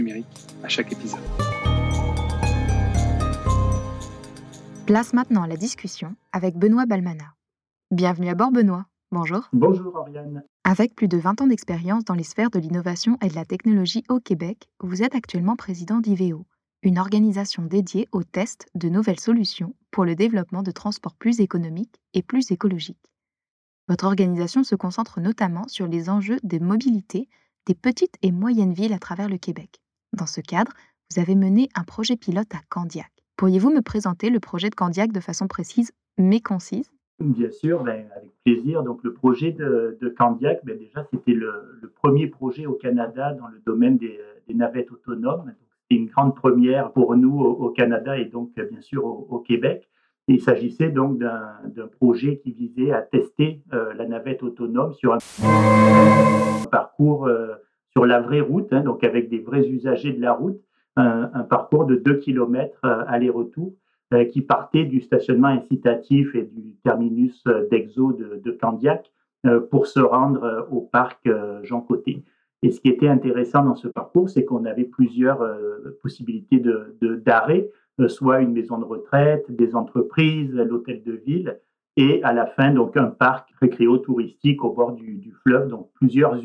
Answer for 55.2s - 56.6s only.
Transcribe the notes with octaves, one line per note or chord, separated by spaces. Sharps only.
A2 D#3 C5 C#5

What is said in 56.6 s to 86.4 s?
parcours euh, sur la vraie route, hein, donc avec des vrais usagers de la route, un, un parcours de 2 km euh, aller-retour qui partait du stationnement incitatif et du terminus euh, d'Exo de, de, Candiac euh, pour se rendre au parc Jean Côté. Et ce qui était intéressant dans ce parcours, c'est qu'on avait plusieurs possibilités de d'arrêt, soit une maison de retraite, des entreprises, l'hôtel de ville, et à la fin, donc un parc récréo-touristique au bord du, du, fleuve, donc plusieurs